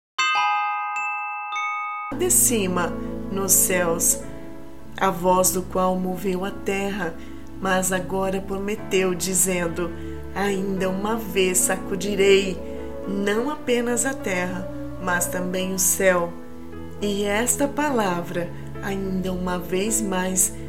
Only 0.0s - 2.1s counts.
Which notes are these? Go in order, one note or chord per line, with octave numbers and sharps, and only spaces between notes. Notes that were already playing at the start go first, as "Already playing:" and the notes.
C6 D#6 G6 C7 E7
G#5 B5
E7
D#6 C#7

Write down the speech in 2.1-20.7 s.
de cima, nos céus, a voz do qual moveu a terra, mas agora prometeu, dizendo: Ainda uma vez sacudirei, não apenas a terra, mas também o céu. E esta palavra, ainda uma vez mais,